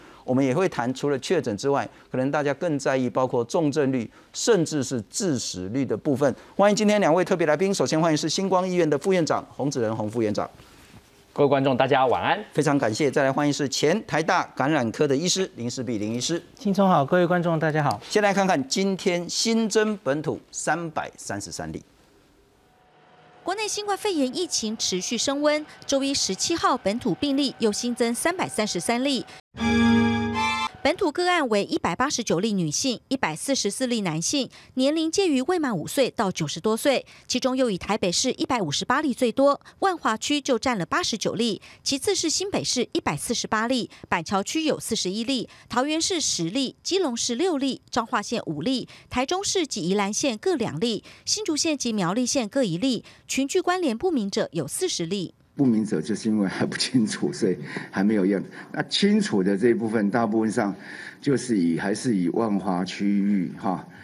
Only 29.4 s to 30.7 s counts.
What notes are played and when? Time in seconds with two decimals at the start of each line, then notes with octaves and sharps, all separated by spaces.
29.56 D#2 G#2 A#3 G#4 D6 G#6
30.33 A5 C6 D6 E6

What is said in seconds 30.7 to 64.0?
本土个案为一百八十九例女性，一百四十四例男性，年龄介于未满五岁到九十多岁，其中又以台北市一百五十八例最多，万华区就占了八十九例，其次是新北市一百四十八例，板桥区有四十一例，桃园市十例，基隆市六例，彰化县五例，台中市及宜兰县各两例，新竹县及苗栗县各一例，群聚关联不明者。有四十例不明者，就是因为还不清楚，所以还没有验。那清楚的这一部分，大部分上就是以还是以万华区域哈，